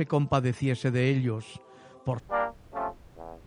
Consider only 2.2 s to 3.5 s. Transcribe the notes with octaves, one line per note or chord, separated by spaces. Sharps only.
A#2 G3 A#3 D4
C3 F3 A3 C#4 F4
E2